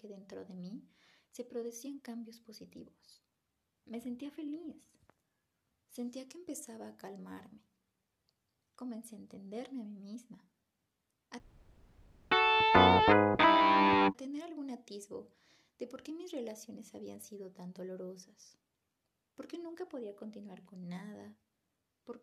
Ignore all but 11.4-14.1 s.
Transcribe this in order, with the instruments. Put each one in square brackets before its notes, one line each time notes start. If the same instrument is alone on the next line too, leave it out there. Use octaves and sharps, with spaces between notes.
[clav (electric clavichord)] F#4 [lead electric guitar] A4
[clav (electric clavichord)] F#2 B3 F4
G#2 G#4 B4
[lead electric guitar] G2 B5 [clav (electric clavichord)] D#4 E4